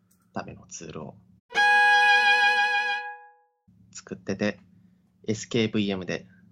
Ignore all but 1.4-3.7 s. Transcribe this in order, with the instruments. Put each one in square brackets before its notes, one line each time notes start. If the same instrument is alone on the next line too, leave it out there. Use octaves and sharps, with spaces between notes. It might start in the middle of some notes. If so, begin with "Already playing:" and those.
[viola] B4 G#5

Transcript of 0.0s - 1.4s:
ためのツールを